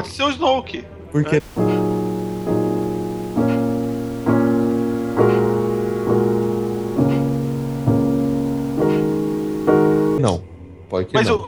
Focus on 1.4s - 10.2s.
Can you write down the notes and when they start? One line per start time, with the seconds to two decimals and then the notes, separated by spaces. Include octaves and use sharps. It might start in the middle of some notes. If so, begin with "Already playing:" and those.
1.56 A#2 F#3 D#4 G#4
2.47 A#2 F#3 D#4 G#4
3.36 A#2 A#3 C#4
4.26 A#2 A#3 C#4
5.17 A#2 G#3 F#4 A#4
6.07 A#2 G#3 F#4 A#4
6.96 C#2 C#3 A#3 C#4
7.87 C#2 C#3 A#3 C#4
8.77 D#3 G#3 F#4 A#4
9.67 D#3 G#3 F#4 A#4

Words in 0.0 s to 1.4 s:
Pode ser o Snoke. Por que É.